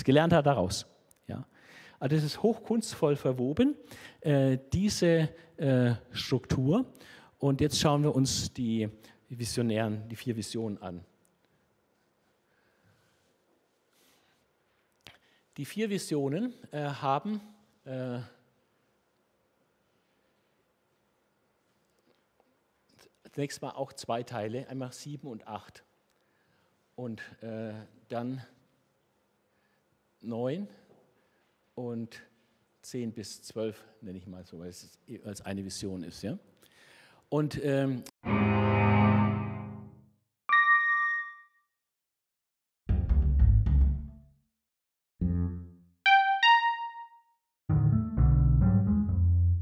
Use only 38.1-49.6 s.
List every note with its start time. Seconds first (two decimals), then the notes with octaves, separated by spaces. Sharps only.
38.25 E2 G#2 C3 G#3
40.49 D6 A#6
42.89 F2
43.09 D#2
43.22 C#2
43.39 G#1
43.66 C#2
43.81 A3
45.21 F2
46.06 G5
46.43 A#5
47.70 E2 A2 D3 D#3
47.92 A3
48.17 B1 B2 D3
48.61 G#2 F#3 G3
48.87 E2 G#3
49.09 F2